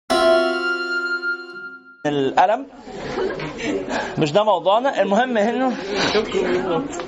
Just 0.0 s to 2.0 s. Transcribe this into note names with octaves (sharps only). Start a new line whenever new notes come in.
C4 F4 F#4 E5 F6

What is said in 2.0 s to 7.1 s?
الألم. مش ده موضوعنا؟ المهم إنه